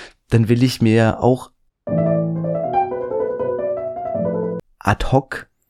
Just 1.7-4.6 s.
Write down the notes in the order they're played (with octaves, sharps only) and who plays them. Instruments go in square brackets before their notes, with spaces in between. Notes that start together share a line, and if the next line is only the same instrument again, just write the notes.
[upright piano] A2 E3 D5
E5
D5
C5
D5
E5
B2 F5
G5
B4
C5
A4
B4
C5
B2 B4
D5
E5
F5
E5
A2 D5
F3
B4
A4
B4